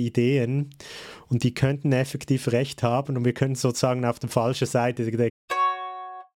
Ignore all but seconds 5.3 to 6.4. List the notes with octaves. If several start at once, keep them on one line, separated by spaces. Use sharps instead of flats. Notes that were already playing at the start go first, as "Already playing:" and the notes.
F#4 C#5